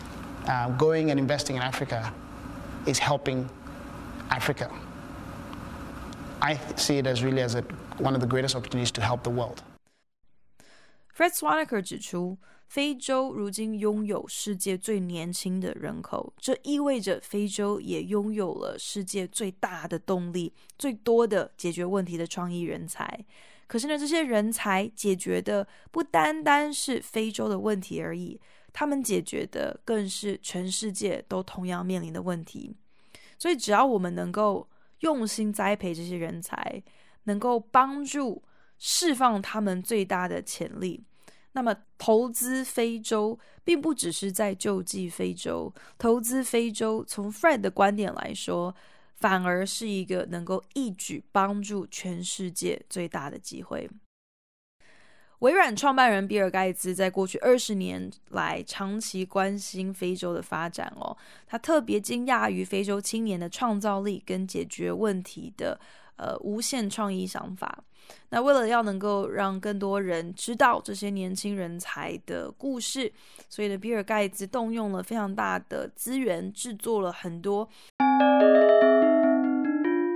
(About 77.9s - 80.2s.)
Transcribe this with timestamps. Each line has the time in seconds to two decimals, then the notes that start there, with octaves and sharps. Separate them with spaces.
78.00 C4 G#5
78.20 C4 D5
78.40 G#4 D#5
78.55 E5
78.61 G#4
78.69 E5
78.81 C4 E5
79.02 D#4
79.23 C4
79.44 D#4
79.65 D4
79.84 F4